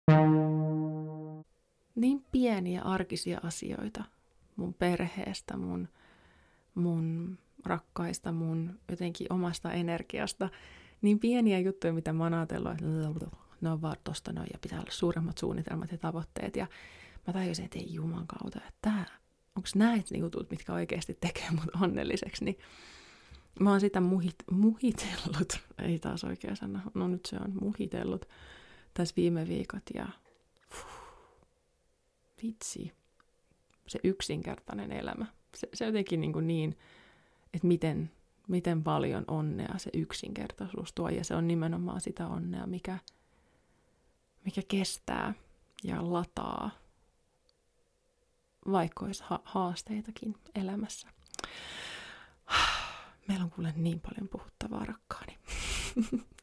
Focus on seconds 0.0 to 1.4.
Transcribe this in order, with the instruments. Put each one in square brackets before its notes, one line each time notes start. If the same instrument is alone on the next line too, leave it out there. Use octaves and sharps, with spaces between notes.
[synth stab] D#3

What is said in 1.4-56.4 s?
niin pieniä arkisia asioita mun perheestä, mun, mun rakkaista, mun jotenkin omasta energiasta, niin pieniä juttuja, mitä mä oon ajatellut, että ne on vaan tosta noin ja pitää olla suuremmat suunnitelmat ja tavoitteet. Ja mä tajusin, että ei juman kautta, että tää, onko näitä ne jutut, mitkä oikeasti tekee mut onnelliseksi, niin mä oon sitä muhit, muhitellut, ei taas oikea sana, no nyt se on muhitellut tässä viime viikot ja fuh, vitsi, se yksinkertainen elämä. Se, se jotenkin niin, niin että miten miten paljon onnea se yksinkertaisuus tuo, ja se on nimenomaan sitä onnea, mikä, mikä kestää ja lataa, vaikka olisi ha- haasteitakin elämässä. Meillä on kuule niin paljon puhuttavaa rakkaani.